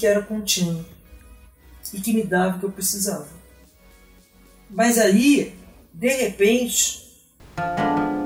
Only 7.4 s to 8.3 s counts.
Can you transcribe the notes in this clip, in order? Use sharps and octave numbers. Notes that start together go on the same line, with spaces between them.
F3
G#3 B3 D4 F4
F3